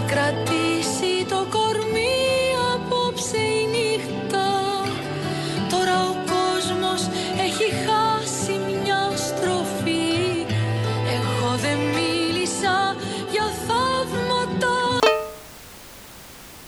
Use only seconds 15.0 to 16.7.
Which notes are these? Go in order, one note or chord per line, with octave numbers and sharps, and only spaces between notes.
A4 D#5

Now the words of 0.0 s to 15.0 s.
κρατήσει το κορμί απόψε η νύχτα; Τώρα ο κόσμος έχει χάσει μια στροφή. Εγώ δεν μίλησα για θαύματα